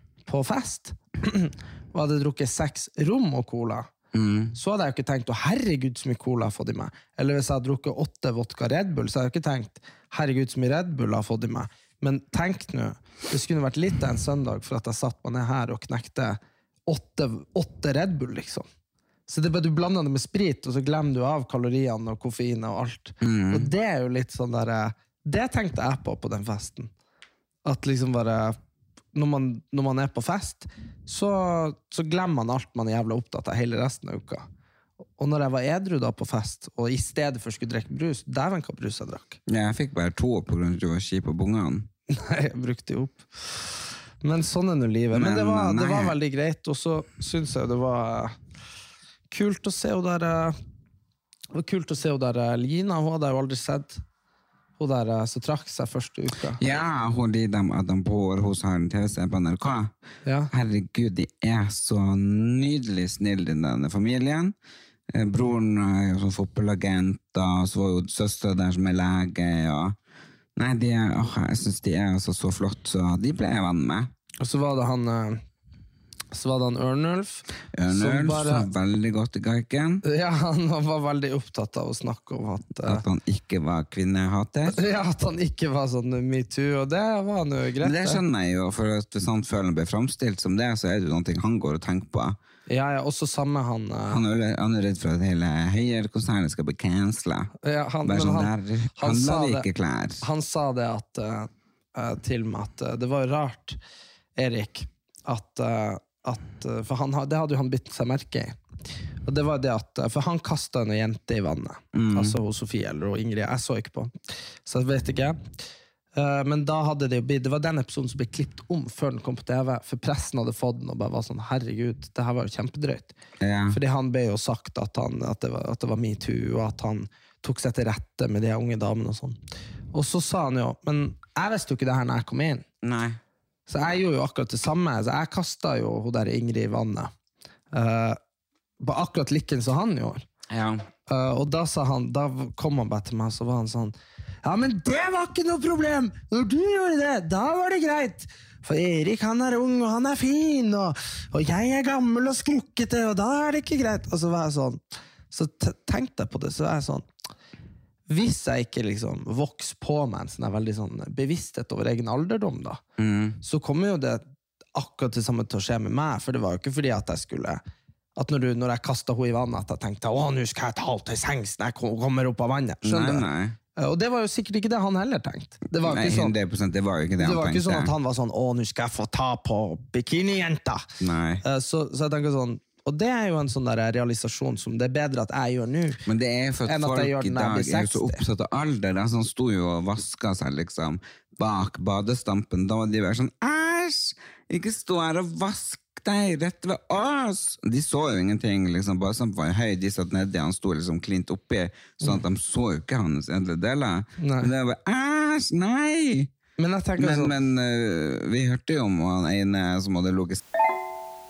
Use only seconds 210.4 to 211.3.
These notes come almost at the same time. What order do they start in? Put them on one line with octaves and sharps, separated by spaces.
E5 A5 F#5 F#4